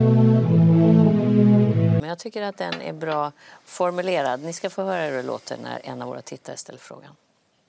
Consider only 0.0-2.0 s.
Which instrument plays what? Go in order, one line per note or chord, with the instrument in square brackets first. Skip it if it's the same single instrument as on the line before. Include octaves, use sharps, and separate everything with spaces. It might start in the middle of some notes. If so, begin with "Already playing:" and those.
Already playing: [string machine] B2 A3
A2 E3 G#3
A3
B2 G#3
A2 E3 A3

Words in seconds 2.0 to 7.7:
Men jag tycker att den är bra formulerad. Ni ska få höra hur det låter när en av våra tittare ställer frågan.